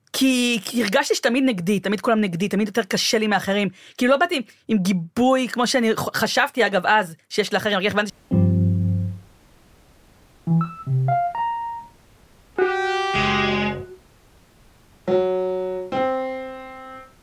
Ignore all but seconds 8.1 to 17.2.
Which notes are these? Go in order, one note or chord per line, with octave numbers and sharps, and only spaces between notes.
G2 F3 C4
E3
E6
C3
F5
A#5
F#4 G4
F#1 G#3
F#3
C4